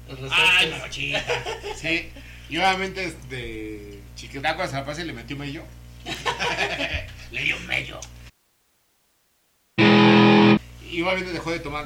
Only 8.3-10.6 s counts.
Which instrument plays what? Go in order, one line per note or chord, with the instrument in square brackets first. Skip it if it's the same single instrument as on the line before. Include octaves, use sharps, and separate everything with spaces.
[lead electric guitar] E3 G#3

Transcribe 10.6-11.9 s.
Y obviamente dejó de tomar.